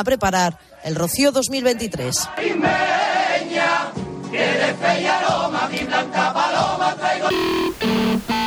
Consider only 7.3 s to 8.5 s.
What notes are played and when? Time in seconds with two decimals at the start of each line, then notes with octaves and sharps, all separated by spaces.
7.31 E4 F#4
7.82 G3 A#3 A4
8.29 A#3 A5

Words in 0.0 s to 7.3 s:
a preparar el Rocío 2023. traigo